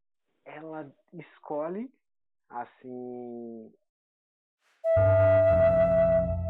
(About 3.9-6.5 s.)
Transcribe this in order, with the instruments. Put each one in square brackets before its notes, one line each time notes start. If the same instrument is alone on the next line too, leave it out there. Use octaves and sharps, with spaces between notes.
[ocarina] E5
[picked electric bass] G2 G3 D4
F1 A#1 F2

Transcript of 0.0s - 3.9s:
ela escolhe, assim,